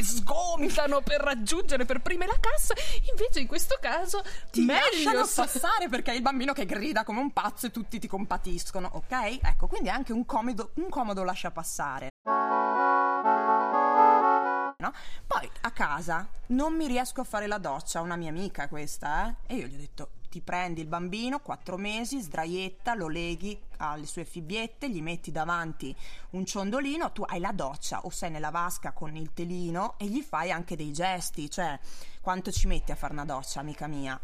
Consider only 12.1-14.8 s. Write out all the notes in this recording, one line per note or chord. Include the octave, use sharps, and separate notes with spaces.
A3 C#4 F#4 C#5
B4
C#4 F#4
A3 C#4 F#4 A4
G#4
A4
B4
B3 D4 G#4 C#5
A4
C#4 F#4 A4
B4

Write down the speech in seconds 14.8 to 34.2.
no? Poi a casa non mi riesco a fare la doccia, una mia amica questa, eh? E io gli ho detto ti prendi il bambino, quattro mesi, sdraietta, lo leghi alle sue fibbiette, gli metti davanti un ciondolino, tu hai la doccia o sei nella vasca con il telino e gli fai anche dei gesti, cioè quanto ci metti a fare una doccia, amica mia?